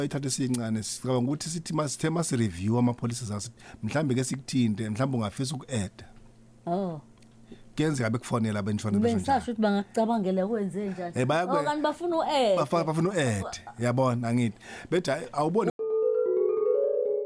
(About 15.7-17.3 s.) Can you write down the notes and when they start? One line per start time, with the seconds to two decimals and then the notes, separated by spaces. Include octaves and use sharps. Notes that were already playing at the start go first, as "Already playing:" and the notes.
15.79 A4
15.90 A4
16.02 B4
16.14 B4
16.26 F#4
16.37 G#4
16.49 A4
16.57 G#4
16.65 B4
16.74 C#5
16.84 D5
16.95 B4
17.06 G#4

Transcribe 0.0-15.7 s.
ayithatha sincane sicabanga ukuthi sithi masithe masi review ama policies aso mhlambe ke sikuthinte mhlambe ungafisa ukuadd oh. Kuyenzeka bekufonela aba insurance ube besho njalo. ngisasho ukuthi bangakucabangela kwenze njani. Eh, bayakwe- Oh, kanti bafuna u-add. Bafaka bafuna uadd. Yabona angithi. Bethi hayi, awubone